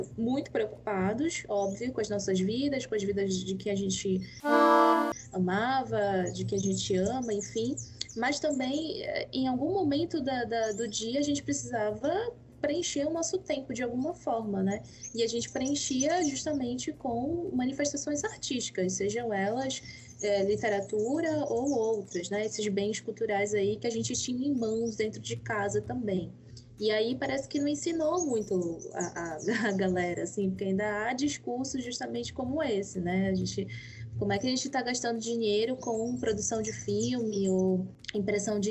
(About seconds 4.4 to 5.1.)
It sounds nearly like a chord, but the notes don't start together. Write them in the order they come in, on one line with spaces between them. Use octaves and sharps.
D4 A#3 E4